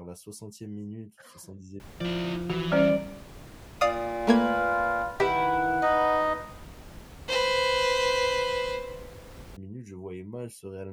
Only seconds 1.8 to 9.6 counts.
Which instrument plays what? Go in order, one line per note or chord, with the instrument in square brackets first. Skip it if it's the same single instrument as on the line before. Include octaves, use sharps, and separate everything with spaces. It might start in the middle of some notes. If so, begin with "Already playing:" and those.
[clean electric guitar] F3 [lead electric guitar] E4 D5
[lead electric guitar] E3 [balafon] F#4
[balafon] G3 C#4 C5 [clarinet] D5
[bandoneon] A#2 [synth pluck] D5 F5 D#6
[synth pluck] A3 A#3 G#6 [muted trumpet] F4 [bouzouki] B4
[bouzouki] D#3 E4 B4 [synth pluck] G4 [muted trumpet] F#5
[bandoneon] D#4 D#5 [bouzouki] B4
[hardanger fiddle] B4 C5